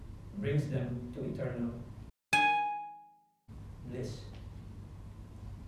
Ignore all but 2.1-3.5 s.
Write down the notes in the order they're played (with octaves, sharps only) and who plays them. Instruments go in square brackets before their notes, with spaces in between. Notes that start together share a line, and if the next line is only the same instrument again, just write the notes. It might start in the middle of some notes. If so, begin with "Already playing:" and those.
[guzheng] G#5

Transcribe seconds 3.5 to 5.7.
bliss.